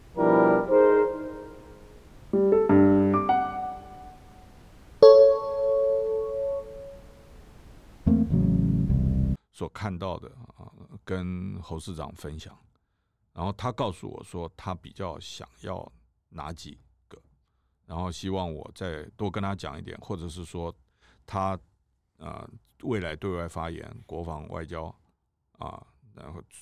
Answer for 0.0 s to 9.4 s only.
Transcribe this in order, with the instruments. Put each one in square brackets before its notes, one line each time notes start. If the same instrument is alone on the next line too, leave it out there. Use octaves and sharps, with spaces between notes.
[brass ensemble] B2 F3 G3 D4 E4 A#4
D#4 G#4 A#4 C5
[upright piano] G3
A4
G2
D6
F#5
[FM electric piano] A4 C#5
[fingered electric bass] E2 A3 A#3 C4
A1 C#3 F#3
E1 C2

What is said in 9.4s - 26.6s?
所看到的啊跟侯市长分享，然后他告诉我说他比较想要哪几个，然后希望我再多跟他讲一点，或者是说他。啊，未来对外发言、国防、外交啊，然后